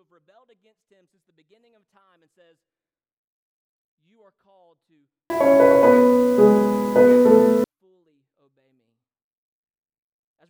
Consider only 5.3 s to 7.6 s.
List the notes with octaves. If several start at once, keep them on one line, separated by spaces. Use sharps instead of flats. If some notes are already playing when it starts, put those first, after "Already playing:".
Already playing: E4 F#4 E5
C#4 C#5
B4
C#5
B3 B4
G#3 G#4
B3 B4
A3 A4